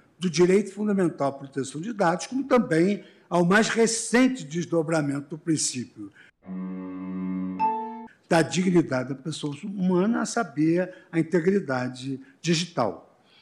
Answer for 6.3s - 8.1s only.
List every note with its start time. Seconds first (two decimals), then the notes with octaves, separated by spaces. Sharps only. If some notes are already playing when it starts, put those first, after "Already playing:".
6.45 F#2 D4
7.60 A#3 A4 A5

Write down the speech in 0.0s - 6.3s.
do direito fundamental à proteção de dados, como também ao mais recente desdobramento do princípio